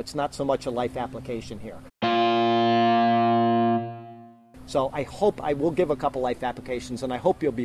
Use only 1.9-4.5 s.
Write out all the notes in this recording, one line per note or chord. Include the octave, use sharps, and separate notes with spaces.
A#2 F4